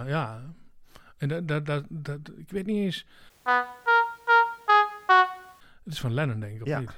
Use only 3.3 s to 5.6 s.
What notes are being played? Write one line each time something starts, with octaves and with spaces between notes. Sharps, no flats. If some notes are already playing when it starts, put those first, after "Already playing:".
B3
A#4
A#4
G#4
F#4